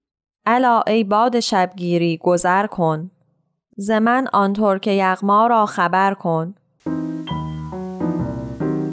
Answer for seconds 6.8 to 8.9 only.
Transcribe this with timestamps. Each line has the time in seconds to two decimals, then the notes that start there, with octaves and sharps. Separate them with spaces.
6.86 E3 C4 D#4
7.27 D#2 B5 G7
7.72 F#3
8.00 E3 F3 B3 D4 D#4 B4
8.19 C2 A#2
8.60 D#3 F#3 C4 G4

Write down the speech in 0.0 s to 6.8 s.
الا ای باد شبگیری گذر کن زمن آنطور که یغما را خبر کن